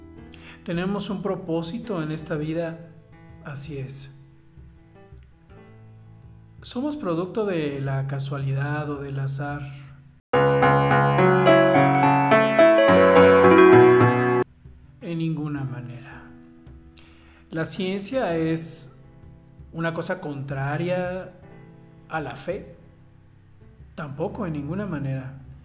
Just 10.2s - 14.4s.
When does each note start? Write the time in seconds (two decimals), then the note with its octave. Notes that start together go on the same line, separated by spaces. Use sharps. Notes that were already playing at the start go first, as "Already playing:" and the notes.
10.33 C#2 B4
10.62 C#2
10.91 C#2
11.18 F#3
11.46 E4 C#5
11.74 C#3 F#5
11.95 F#5
12.03 C#3 A5
12.31 A3
12.59 E4 E5
12.78 C#5
12.88 F#2
12.93 C#5
12.96 B4
13.15 F#2 B4
13.44 F#2 F#4
13.51 E4
13.58 F#4
13.72 B2
14.00 B2